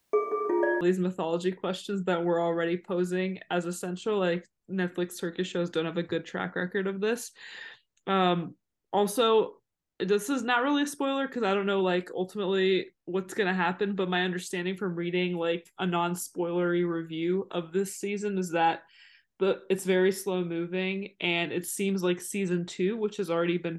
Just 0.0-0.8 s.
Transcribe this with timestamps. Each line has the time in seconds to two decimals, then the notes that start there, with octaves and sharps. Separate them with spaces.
0.13 G#4
0.32 G#4
0.49 F4
0.63 D5